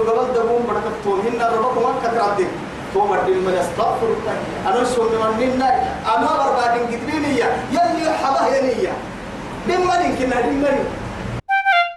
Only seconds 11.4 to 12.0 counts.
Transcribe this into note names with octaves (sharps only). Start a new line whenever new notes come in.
G5
G5
F5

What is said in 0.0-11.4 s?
قبل دبون بركتون هن ربك ما كترادين تو بدل من أستغفر أنا سوى من منا أنا بربادين قدرينية يلي حبه ينية. دمني كنا دمني